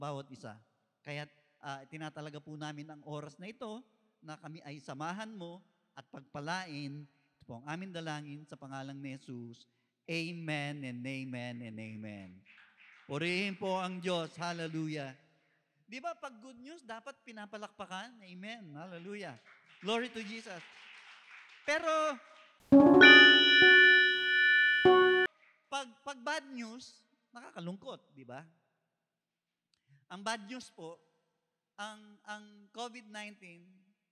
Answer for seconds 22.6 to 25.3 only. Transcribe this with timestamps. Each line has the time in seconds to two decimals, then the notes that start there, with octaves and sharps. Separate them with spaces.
22.72 C#4
22.80 D4
22.86 F4
22.94 F#4
23.01 G#4 F#6 A6 D7 F#7
23.62 F#4
24.85 F#4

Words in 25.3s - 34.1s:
pag, pag bad news, nakakalungkot, di ba? Ang bad news po, ang ang COVID-19